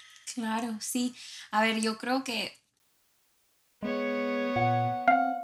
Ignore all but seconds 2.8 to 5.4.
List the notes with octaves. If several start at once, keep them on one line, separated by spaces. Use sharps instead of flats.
G#3 B3 C#5
A#2 F#5
C4 F5 F#5